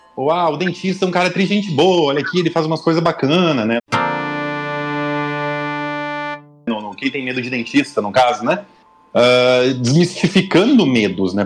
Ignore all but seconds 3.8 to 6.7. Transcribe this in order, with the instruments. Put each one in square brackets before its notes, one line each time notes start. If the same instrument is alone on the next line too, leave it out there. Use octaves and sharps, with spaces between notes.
[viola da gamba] D3 [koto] F3 A#3 C4 [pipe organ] D4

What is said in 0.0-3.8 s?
Ou, ah, o dentista é um cara triste gente boa. Olha aqui, ele faz umas coisas bacanas, né?